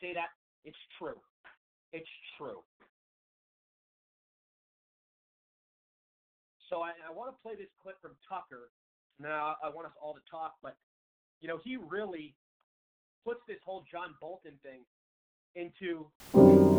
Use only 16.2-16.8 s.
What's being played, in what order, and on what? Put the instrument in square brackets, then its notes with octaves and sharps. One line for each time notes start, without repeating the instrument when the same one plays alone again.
[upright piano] F#2 D#3 G3 C4 G4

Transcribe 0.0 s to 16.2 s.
say that it's true. It's true. So I, I want to play this clip from Tucker. Now I want us all to talk, but you know he really puts this whole John Bolton thing into